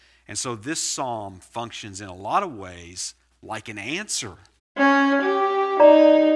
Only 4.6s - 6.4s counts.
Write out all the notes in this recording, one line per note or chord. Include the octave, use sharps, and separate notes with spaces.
C#4
G4
D#4 D5 A#5